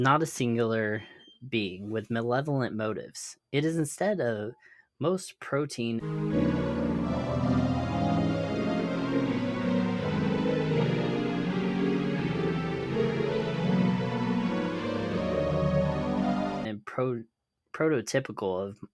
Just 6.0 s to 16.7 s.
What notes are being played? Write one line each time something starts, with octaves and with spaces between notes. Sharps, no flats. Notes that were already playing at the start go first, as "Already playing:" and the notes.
Already playing: D#3 G#3
D#2 C#3 F3 A#3 D4 B4 C#5
E2 B2 G3 C4 D5 E5
D#5 F5
G#2 E3 G#3 C#4 D#5 F5
C3 F3 A3 C#4
A#4 C5
A2 F#3 B3 B4 C#5
A#4 C5
F#2 D#3 G#3 C4 A4 B4
A4 B4
C3 F3 A#3 D4 G#4 A#4
G#4
D3 F#3 A#3 C#4 G4
G#4
E2 C3 E3 G4 A4
F#2 C#3 E3 A3 G#4 A#4
A4 B4
B2 F#3 A#3
A4 B4
G#2 F3 A#3 B4 C#5
C5 D5
D#2 D3 F#3 C#5 D#5
D3 G3 B3 D4
D#5 F5